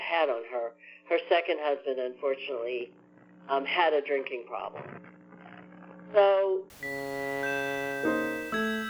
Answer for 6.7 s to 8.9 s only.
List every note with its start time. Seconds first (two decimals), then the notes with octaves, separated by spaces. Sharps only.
6.83 C#3 B6
7.43 G6 E7
8.03 A#3 D#4 C5
8.52 A3 E6 G#6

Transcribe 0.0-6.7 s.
had on her. Her second husband, unfortunately, um, had a drinking problem. So